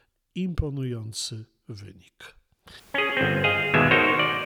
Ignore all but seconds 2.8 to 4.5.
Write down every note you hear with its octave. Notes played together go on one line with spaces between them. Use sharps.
C#4 G#4
G1 C4
G#4 D#5 F5
G#1 D#2 B2 G#3 E5
D#4 F#4 A#4 C5 C#5
D5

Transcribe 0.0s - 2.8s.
imponujący wynik.